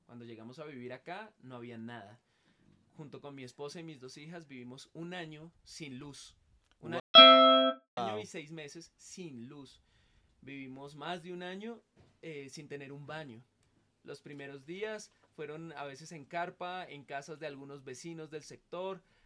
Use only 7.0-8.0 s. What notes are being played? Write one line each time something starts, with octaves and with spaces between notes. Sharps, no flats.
C4 E5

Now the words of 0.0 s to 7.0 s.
Cuando llegamos a vivir acá no había nada. Junto con mi esposa y mis dos hijas vivimos un año sin luz. Un Wow.